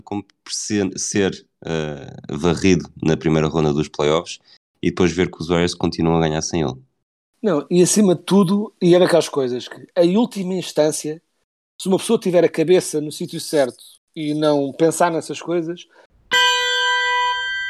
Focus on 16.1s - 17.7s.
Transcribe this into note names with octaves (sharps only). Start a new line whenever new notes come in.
B4 G6 B6 G7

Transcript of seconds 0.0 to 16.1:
como por ser, ser varrido na primeira ronda dos playoffs e depois ver que os Warriors continuam a ganhar sem ele. Não, e acima de tudo, e era aquelas coisas que, em última instância, se uma pessoa tiver a cabeça no sítio certo e não pensar nessas coisas,